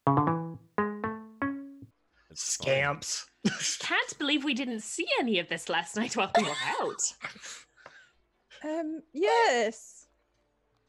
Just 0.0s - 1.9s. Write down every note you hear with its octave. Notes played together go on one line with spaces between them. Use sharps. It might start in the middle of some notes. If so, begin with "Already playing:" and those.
C#3
D3
E3
G#3
A3
C#4